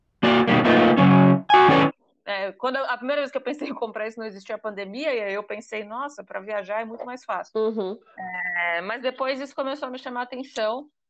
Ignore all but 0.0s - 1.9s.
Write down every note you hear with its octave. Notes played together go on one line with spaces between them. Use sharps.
A#3 F#4 D5
B2 D#3 G3 A#3
A3 A#3 D#4 F4 B4
C#3 F#3 C#4
F#4 G#5
D#3 C#4 E4 A4 B4 D5